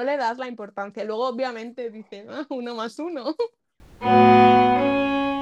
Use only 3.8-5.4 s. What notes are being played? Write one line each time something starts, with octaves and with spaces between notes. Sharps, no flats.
A2 F#3 B3
C#4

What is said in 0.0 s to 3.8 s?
le das la importancia. Luego, obviamente, dices, "Ah, uno más uno.